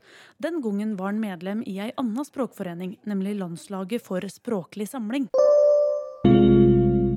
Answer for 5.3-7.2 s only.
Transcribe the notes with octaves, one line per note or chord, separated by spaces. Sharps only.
C5 D5
A1 C3 G3 G#3 C4 F4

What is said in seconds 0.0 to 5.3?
Den gangen var han medlem i ei anna språkforening, nemlig Landslaget for språklig samling.